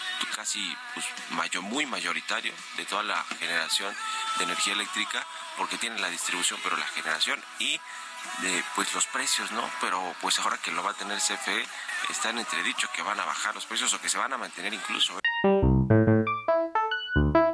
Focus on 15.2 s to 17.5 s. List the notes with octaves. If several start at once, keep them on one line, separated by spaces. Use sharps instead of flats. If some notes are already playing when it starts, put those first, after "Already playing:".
A#5
G3
C2
A2
A2
D6
E4
A4
F#6
D2
E4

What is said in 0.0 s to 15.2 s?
casi pues, mayor, muy mayoritario de toda la generación de energía eléctrica porque tiene la distribución pero la generación y de pues los precios, ¿no? Pero pues ahora que lo va a tener CFE, están entredicho que van a bajar los precios o que se van a mantener incluso,